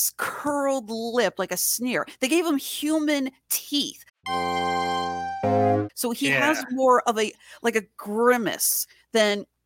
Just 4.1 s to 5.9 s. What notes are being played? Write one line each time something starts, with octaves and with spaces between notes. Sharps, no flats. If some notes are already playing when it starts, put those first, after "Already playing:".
F2 G5 C6
G#2 C4 F5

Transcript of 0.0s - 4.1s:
curled lip like a sneer. They gave him human teeth.